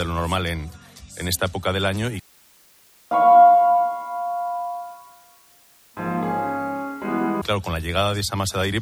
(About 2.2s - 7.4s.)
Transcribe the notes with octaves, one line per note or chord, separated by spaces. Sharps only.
F5 B5 C#6
G#2 F3 A#3
C#4 G#4
E3 G3 G#3 B3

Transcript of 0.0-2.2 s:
de lo normal en, en esta época del año. Y